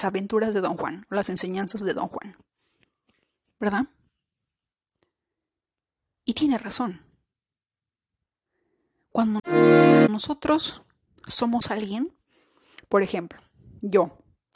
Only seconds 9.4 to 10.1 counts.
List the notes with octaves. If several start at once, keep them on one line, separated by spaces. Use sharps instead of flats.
D#3 A#3 C#4 F4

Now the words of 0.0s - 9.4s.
aventuras de Don Juan, o las enseñanzas de Don Juan. ¿Verdad? Y tiene razón. Cuando